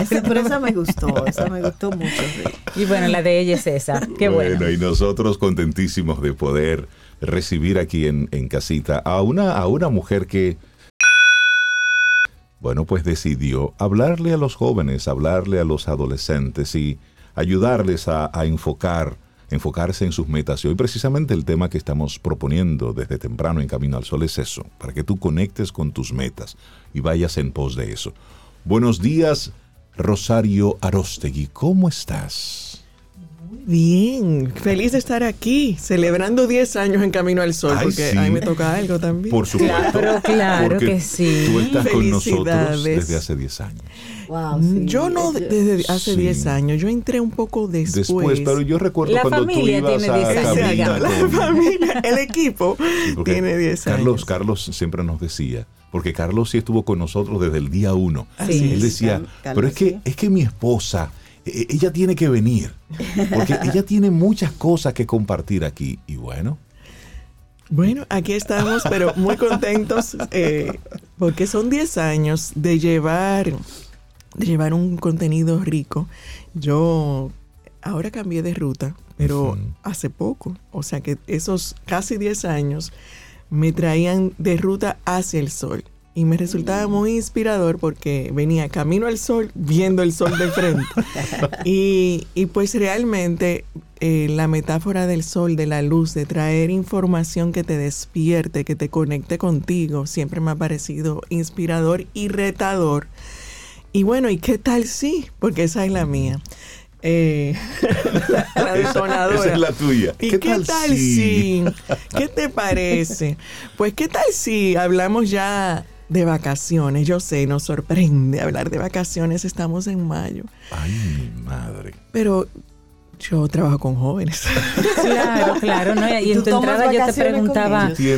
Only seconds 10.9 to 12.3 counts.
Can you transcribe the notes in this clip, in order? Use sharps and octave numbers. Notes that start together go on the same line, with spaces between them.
F#6 D#7